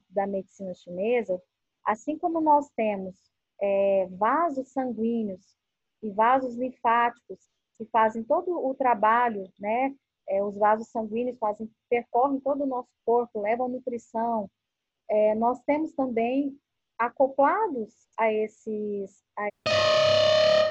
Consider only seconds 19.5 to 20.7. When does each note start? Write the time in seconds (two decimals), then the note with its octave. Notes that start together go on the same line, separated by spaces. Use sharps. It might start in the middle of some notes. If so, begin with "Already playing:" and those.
19.67 D5 D#5